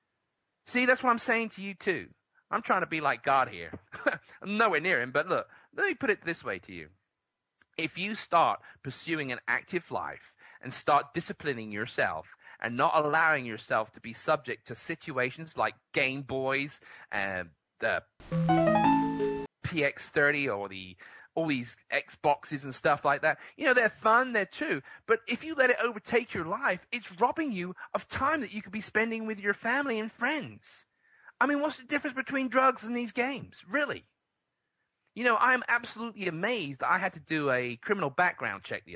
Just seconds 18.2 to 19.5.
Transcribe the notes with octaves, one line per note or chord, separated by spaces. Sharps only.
E3
E4 F#5
E5
A3 D#5
G#5
C#4 A5
A4
G#4